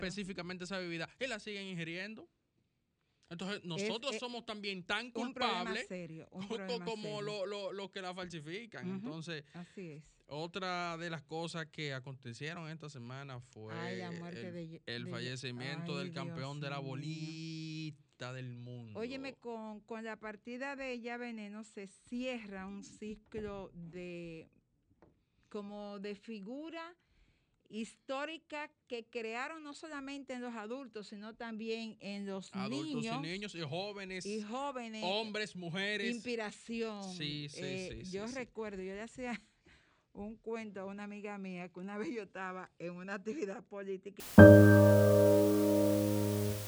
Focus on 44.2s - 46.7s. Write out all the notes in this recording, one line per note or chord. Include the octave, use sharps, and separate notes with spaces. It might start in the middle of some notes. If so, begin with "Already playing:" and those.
G#2 D5 G6